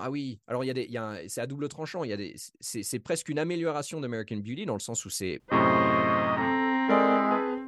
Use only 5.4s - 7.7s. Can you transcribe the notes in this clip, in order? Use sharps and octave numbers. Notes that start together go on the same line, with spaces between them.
F#2 A2 C3 C5 D#5 C#6
C4 A4 A#5
G#3 E4 A4 A#4 D5
G#4 B4 A5